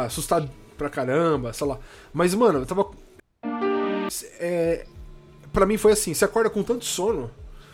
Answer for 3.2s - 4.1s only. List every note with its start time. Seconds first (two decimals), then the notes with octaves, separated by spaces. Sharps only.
3.43 A#3 D4
3.61 G4
3.72 D#4
3.82 G3